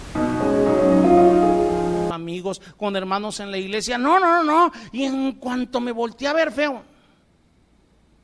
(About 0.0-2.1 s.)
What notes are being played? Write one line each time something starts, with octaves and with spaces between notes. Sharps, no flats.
B2 D#4
G#3 C#4
F#3 D#4
C#4
F#3 D#4
C#4 F4
D#4 F4
G#4
F3
G#3